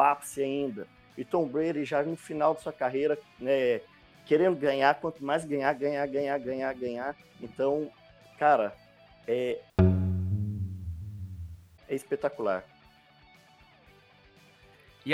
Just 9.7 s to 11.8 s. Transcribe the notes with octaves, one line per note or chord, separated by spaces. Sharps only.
F#2
G#2
F#2
E2
G#2
F#2
E2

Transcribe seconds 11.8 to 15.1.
é espetacular. E